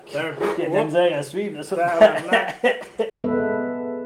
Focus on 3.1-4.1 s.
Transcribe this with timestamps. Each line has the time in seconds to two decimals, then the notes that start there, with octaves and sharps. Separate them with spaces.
3.24 G#3 B3 A4 B4 E5